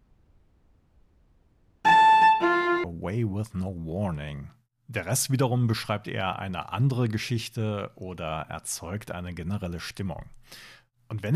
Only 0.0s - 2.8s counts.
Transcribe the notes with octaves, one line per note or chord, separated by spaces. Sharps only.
A5
F4